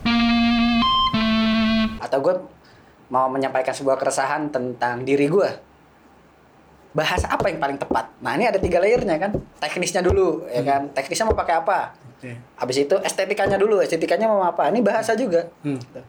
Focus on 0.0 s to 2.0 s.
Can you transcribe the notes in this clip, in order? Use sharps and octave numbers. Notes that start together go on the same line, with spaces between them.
A#3
C6
A3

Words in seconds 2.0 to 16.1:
atau gue mau menyampaikan sebuah keresahan tentang diri gue bahasa apa yang paling tepat nah ini ada tiga layernya kan teknisnya dulu ya kan teknisnya mau pakai apa Oke. habis itu estetikanya dulu estetikanya mau apa ini bahasa juga Hmm.